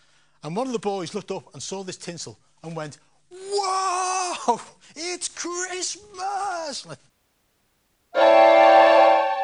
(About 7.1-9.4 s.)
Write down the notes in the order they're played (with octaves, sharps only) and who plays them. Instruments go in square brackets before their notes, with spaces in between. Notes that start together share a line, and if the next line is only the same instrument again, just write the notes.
[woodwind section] E4 D5 F5 [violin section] C#5 G5 A5